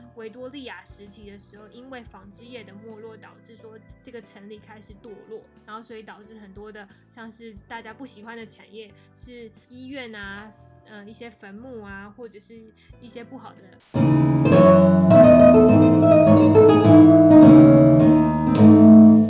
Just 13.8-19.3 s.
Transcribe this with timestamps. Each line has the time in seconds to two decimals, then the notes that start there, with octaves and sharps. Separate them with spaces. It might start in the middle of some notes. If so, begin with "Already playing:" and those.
13.94 D#2 C#3 E3
14.45 C5
14.52 F#2 E3 C#5
15.10 D#3 E5
15.14 E2
15.24 D#5
15.39 D#5
15.54 A4
15.68 G#2 E3 C5
15.82 C5
16.02 E5
16.11 D#5
16.26 G#2 E3 C#5
16.37 C#5
16.40 C5
16.55 A4
16.69 G#4
16.84 G#2 E3 E4
17.30 D#4
17.41 D#2 C#3 E3 C#4
18.00 D#2 D#3
18.47 C4
18.57 G#2 E3 A3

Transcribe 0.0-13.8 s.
维多利亚时期的时候，因为纺织业的没落，导致说这个城里开始堕落，然后所以导致很多的像是大家不喜欢的产业，是医院啊。嗯，一些坟墓啊，或者是一些不好的